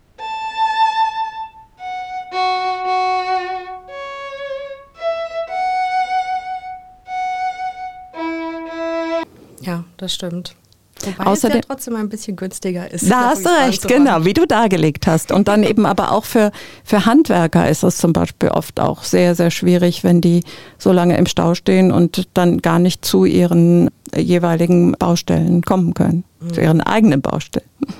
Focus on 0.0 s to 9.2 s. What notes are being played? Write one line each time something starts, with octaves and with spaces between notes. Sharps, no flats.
A5
F#5
F#4
F#4
C#5
E5
F#5
F#5
E4
E4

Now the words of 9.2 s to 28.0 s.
Ja, das stimmt. Wobei Außerdem, es ja trotzdem ein bisschen günstiger ist. Da hast du recht, genau, wie du dargelegt hast. Und dann eben aber auch für, für Handwerker ist es zum Beispiel oft auch sehr, sehr schwierig, wenn die so lange im Stau stehen und dann gar nicht zu ihren jeweiligen Baustellen kommen können, mhm. zu ihren eigenen Baustellen.